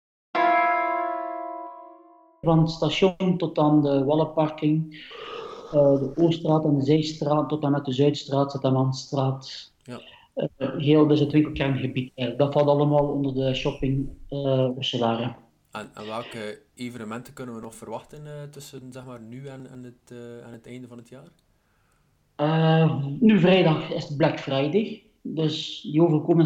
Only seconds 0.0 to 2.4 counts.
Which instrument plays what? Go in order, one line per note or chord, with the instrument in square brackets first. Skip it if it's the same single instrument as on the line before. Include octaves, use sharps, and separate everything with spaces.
[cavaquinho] E4 F4 C#5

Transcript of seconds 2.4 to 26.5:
van het station tot aan de Wallenparking, uh, de Ooststraat en de Zeestraat, tot aan met de Zuidstraat, Zetamannstraat. Ja. Uh, heel dus het winkelkerngebied. Dat valt allemaal onder de shopping uh, en, en, welke evenementen kunnen we nog verwachten tussen zeg maar, nu en, en, het, en het einde van het jaar? nu vrijdag is het Black Friday. Dus die overkomen